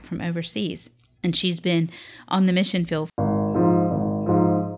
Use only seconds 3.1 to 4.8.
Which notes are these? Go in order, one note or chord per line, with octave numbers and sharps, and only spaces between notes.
G#1
G#2 F3
G#1
G#2 F3